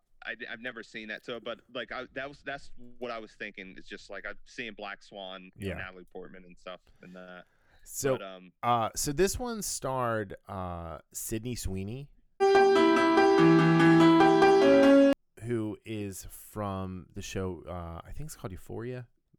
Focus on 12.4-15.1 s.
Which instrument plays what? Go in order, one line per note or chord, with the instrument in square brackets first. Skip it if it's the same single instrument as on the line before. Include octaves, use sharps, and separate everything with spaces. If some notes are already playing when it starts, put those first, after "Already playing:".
Already playing: [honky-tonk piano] G4
G4
E4
E4
G4
E3
E3
E3
E4
G4
G4
C#4
C#4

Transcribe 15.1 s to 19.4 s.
who is from the show uh I think it's called Euphoria.